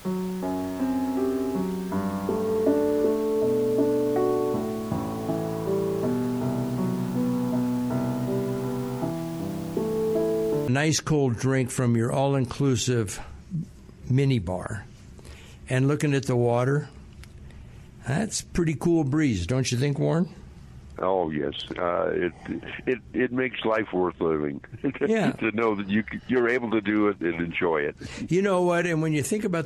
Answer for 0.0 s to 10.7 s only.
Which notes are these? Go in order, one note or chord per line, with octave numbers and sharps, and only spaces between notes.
F#3
F#2
C4
G4
F#3
G2
A3
D4
A3
B2
D4
F#4
A2
A1
E3
G3
B2
C2
F#3
B3
B2
C2
G3
B3
E3
G2
A3
E4
D3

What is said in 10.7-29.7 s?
nice cold drink from your all-inclusive mini bar and looking at the water, that's pretty cool breeze, don't you think, Warren? Oh yes, uh, it it it makes life worth living. Yeah. to know that you you're able to do it and enjoy it. You know what? And when you think about